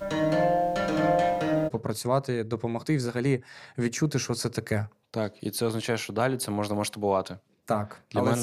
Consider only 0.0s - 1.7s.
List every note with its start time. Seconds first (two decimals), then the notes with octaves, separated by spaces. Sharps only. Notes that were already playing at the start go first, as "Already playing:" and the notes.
Already playing: G3
0.11 D#3
0.32 F3
0.76 G3
0.88 D#3
0.97 F3
1.19 G3
1.41 D#3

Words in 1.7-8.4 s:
попрацювати, допомогти і взагалі відчути, що це таке. Так, і це означає, що далі це можна масштабувати. Так, Для але мене...